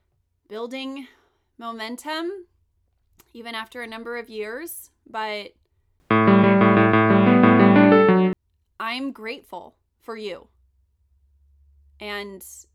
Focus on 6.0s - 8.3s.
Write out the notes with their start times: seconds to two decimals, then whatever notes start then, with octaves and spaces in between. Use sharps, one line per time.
6.10 A2
6.27 G3
6.43 G3
6.61 A2
6.77 A2
6.93 A2
7.10 G3
7.26 B3
7.43 A2
7.59 G3
7.76 D4
7.92 A4
8.08 F#3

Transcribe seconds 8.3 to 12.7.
I'm grateful for you and